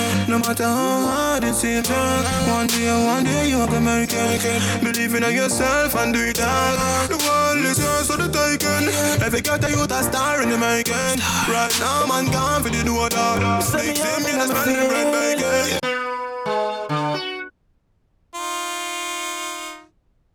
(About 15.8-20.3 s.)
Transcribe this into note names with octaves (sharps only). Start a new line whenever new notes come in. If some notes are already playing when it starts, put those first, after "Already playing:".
B3
G#3
D3
F#4
D#4 F4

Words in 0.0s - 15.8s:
No matter how hard it seems. One day, one day you can make it. Believe in yourself and do it all. The world is yours for the taking. Every girl that you a star in the making. Right now, man, can't feel the do it all. Big thing, me that's running the bread bacon.